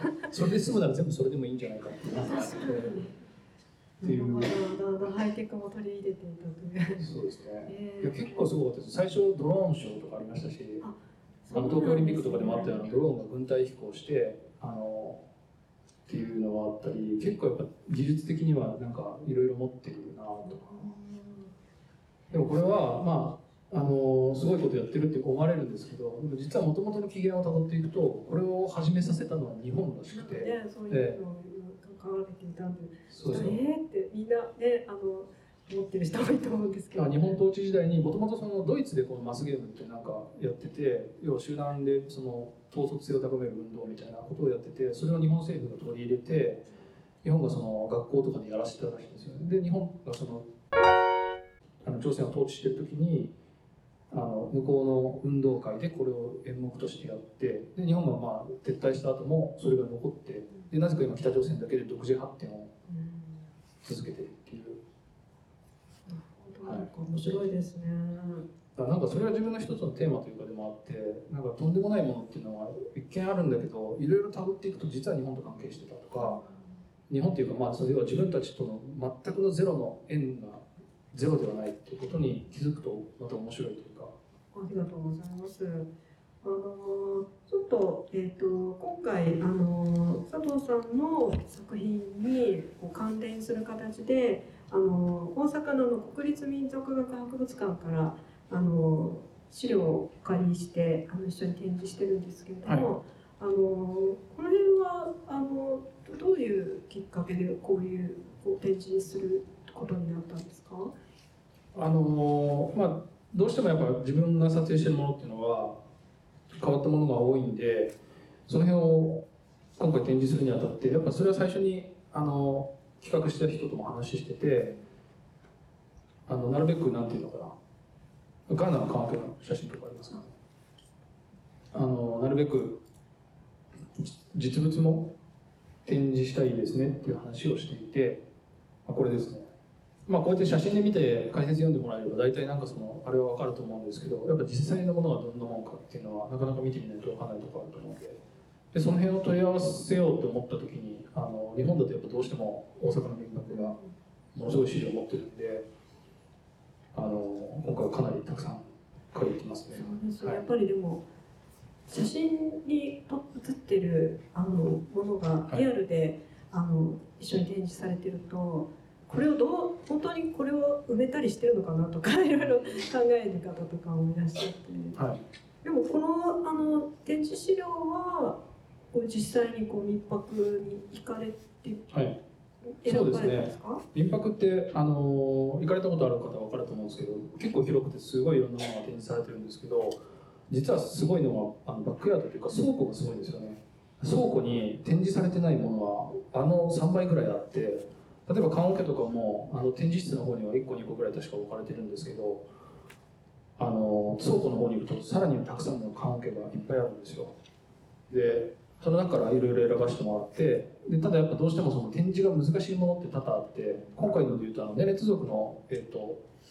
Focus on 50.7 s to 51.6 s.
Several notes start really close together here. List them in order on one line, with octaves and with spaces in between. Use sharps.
C#5 A#4 F#4 A#5 F#5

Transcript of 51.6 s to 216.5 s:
あの朝鮮を統治してる時にあの向こうの運動会でこれを演目としてやってで日本がまあ撤退した後もそれが残ってでなぜか今北朝鮮だけで独自発展をうん続けてるっていう面白いですね。なんかそれは自分の一つのテーマというかでもあってなんかとんでもないものっていうのは一見あるんだけどいろいろたどっていくと実は日本と関係してたとか日本っていうかまあそれは自分たちとの全くのゼロの縁がゼロではないっていうことに気づくとまた面白いというかありがとうございます。あのちょっと,、えー、と今回、あの佐藤さんの作品にこう関連する形で、あの大阪の国立民族学博物館からあの資料をお借りしてあの一緒に展示してるんですけれども、あのこの辺はあのどういうきっかけでこういうこう展示することになったんですか？あのーまあどうしてもやっぱ自分が撮影してるものっていうのは変わったものが多いんでその辺を今回展示するにあたってやっぱそれは最初にあの企画した人とも話しててあのなるべくなんていうのかな。ガーナの関係の写真とかありますか？あのなるべく実物も展示したいですねっていう話をしていてこれですね。まあこうやって写真で見て解説読んでもらえれば大体なんかそのあれは分かると思うんですけどやっぱ実際のものがどんなもんかっていうのはなかなか見てみないと分かんないところあると思うんで。でその辺を問い合わせようと思った時にあの日本だとやっぱどうしても大阪の民学がものすごい資料を持ってるんであの今回はかなりたくさん借りてますね。そうですね、はい。やっぱりでも写真にと写ってるあのものがはいリアルで、あの一緒に展示されてるとこれをどう本当にこれを埋めたりしてるのかなとかいろいろ考える方とかもいらっしゃって。はい。でもこのあの展示資料はこう実際にこう民泊に行かれてはい。選ばれたんですか？民泊って、あのー行かれたことある方は分かると思うんですけど結構広くてすごいいろんなものが展示されてるんですけど実はすごいのはあのバックヤードというか倉庫がすごいんですよね。倉庫に展示されてないもの はあの3倍ぐらいあって 例えば棺桶とかもあの展示室の方には1個2個ぐらい確か置かれてるんですけど あの倉庫の方に行くとさらにたくさんの棺桶がいっぱいあるんですよ。でその中からいろいろ選ばせてもらってでただやっぱどうしてもその展示が難しいものって多々あって今回ので言うとあのネレツ族の、えっと